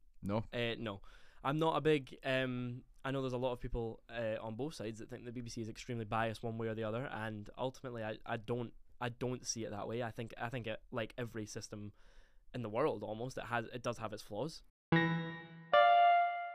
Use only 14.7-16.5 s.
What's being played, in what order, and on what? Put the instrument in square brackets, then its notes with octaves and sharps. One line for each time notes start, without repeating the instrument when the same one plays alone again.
[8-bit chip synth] E3 A#6
[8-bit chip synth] D5 [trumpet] F5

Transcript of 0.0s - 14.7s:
No. Uh, no, I'm not a big. Um, I know there's a lot of people uh, on both sides that think the BBC is extremely biased one way or the other, and ultimately, I, I don't I don't see it that way. I think I think it like every system in the world almost it has it does have its flaws.